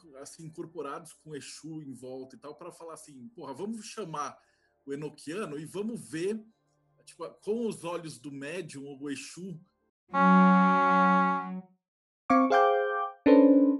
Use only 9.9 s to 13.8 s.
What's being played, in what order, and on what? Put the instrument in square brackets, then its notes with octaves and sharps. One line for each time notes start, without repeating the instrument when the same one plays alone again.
[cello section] F#3 [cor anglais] C#4
[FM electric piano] C4 F5 C#6 D6
G#4 C5 F5 G5 D6 G6
C#4 D4 A4 B4 C5